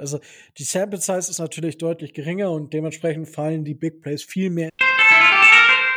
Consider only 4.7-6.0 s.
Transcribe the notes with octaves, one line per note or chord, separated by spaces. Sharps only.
C5
A4
E4
F4
G4
A4
A#4
C5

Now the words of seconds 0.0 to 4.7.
Also die Sample Size ist natürlich deutlich geringer und dementsprechend fallen die Big Plays viel mehr